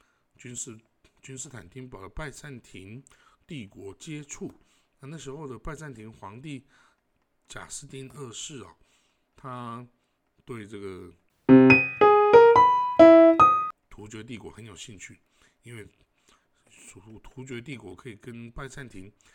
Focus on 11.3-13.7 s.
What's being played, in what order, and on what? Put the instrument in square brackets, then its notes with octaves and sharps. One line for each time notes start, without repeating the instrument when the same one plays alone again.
[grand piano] C3
D#7
G#4
A#4
B5
E4
D#6